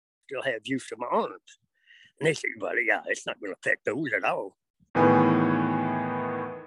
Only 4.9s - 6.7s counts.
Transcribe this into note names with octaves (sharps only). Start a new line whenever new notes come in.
E2 A2 D#3 E3 B3 G#5